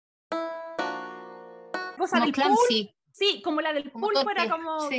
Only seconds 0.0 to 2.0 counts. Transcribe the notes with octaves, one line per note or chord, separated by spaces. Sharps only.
E4
F3 A#3 D4 F#4
F#4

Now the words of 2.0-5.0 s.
cosa del pool, clumsy. sí, como la del Como pulpo era torpe, como sí.